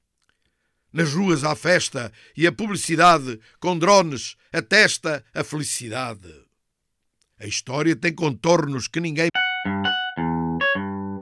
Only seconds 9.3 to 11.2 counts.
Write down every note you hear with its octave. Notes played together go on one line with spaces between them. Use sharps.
F#5
G2
F#5
E2
C#5
G2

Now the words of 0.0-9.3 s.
Nas ruas há festa e a publicidade com drones atesta a felicidade. A história tem contornos que ninguém